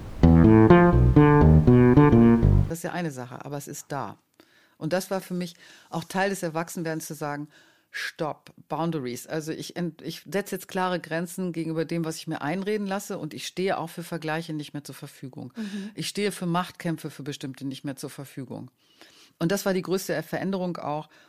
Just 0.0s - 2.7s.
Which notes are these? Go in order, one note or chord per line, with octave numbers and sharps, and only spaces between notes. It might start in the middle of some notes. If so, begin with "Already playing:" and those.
E2
A2
F3
B1
D3
D#2
B2
D3
A#2
G1